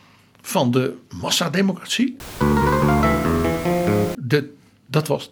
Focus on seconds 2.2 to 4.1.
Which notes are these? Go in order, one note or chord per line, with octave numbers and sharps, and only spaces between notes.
D2 B4
A#4
D2 B4
C5
D2
F5
E3 E5
E2
E3
F3
G#2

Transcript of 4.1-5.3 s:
De, dat was